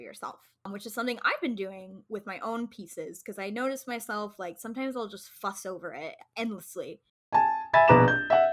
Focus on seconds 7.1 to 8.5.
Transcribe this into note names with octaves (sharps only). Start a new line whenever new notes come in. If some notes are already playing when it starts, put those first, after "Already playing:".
G#5 A5
E5 G#5 B5 A6
A#1 B2 B4 A#5 D6 E7
G6
E5 F#5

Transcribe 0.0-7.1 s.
yourself, which is something I've been doing with my own pieces because I notice myself like sometimes I'll just fuss over it endlessly.